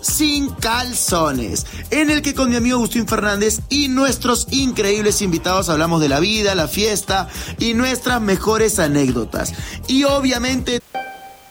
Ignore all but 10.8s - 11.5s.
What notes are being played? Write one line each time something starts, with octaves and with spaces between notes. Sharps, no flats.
G5